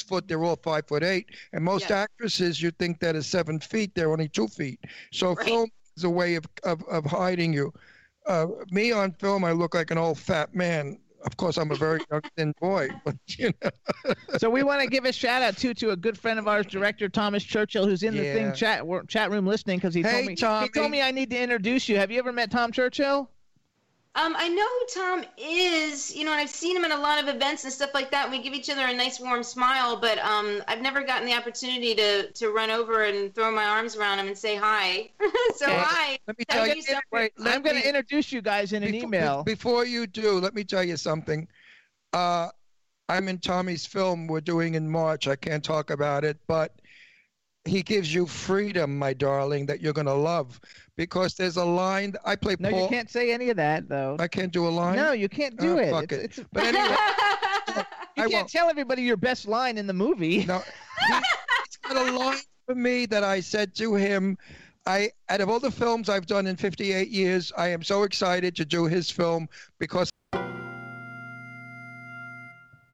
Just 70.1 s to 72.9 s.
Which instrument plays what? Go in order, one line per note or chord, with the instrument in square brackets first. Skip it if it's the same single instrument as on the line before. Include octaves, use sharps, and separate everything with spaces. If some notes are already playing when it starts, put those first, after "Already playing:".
[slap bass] B2 E3 A3 [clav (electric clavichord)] F#3 F4 [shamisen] G4 B4 [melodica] F5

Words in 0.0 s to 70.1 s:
foot, they're all five foot eight, and most Yeah. actresses you think that are seven feet, they're only two feet. So Right. film is a way of of, of hiding you. Uh, me on film, I look like an old fat man. Of course, I'm a very young thin boy, but you know. so we want to give a shout out to to a good friend of ours, director Thomas Churchill, who's in the thing chat chat room listening because he Hey, told me Tommy. he told me I need to introduce you. Have you ever met Tom Churchill? Um, I know who Tom is, you know, and I've seen him at a lot of events and stuff like that. And we give each other a nice warm smile, but um, I've never gotten the opportunity to to run over and throw my arms around him and say hi. so Okay. hi. Let me Thank tell you you. Wait, I'm going to introduce you guys in an Befo- email. Before you do, let me tell you something. Uh, I'm in Tommy's film we're doing in March. I can't talk about it, but he gives you freedom, my darling, that you're going to love. Because there's a line. I play no, Paul. you can't say any of that though. I can't do a line. No, you can't do Oh, it. fuck It's, it. it's, But anyway, you I can't won't. tell everybody your best line in the movie. No, he, he's got a line for me that I said to him. I, out of all the films I've done in 58 years, I am so excited to do his film because